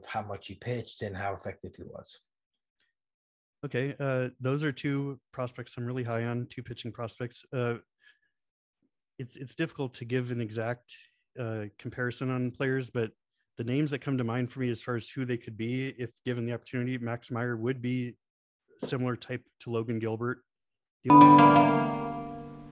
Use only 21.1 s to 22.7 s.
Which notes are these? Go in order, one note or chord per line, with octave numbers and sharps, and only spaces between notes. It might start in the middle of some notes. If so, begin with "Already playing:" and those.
Already playing: D3 B3
G3
A#3
A#3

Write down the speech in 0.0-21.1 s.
how much he pitched and how effective he was? Okay, uh, those are two prospects I'm really high on. Two pitching prospects. Uh, it's it's difficult to give an exact uh, comparison on players, but the names that come to mind for me as far as who they could be, if given the opportunity, Max Meyer would be similar type to Logan Gilbert. The